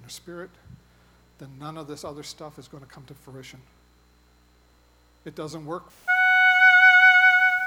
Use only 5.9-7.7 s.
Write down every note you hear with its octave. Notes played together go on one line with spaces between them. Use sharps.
F#5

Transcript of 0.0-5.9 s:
our spirit, then none of this other stuff is going to come to fruition. It doesn't work